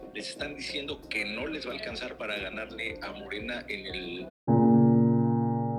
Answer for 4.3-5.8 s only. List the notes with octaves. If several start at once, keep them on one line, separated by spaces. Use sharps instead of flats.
A#2 C#3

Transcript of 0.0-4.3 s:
les están diciendo que no les va a alcanzar para ganarle a Morena en el,